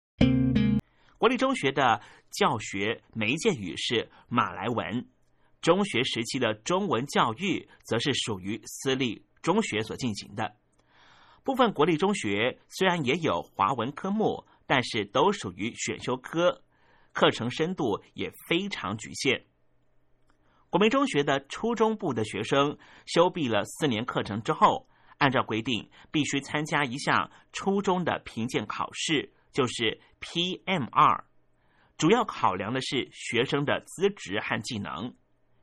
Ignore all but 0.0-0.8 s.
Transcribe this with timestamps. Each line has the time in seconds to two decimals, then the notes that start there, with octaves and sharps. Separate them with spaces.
0.20 D2 C3 A#3 C4
0.55 G#3 A#3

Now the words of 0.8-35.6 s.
国立中学的教学媒介语是马来文，中学时期的中文教育则是属于私立中学所进行的。部分国立中学虽然也有华文科目，但是都属于选修科，课程深度也非常局限。国民中学的初中部的学生修毕了四年课程之后，按照规定必须参加一项初中的评鉴考试，就是 PMR。主要考量的是学生的资质和技能。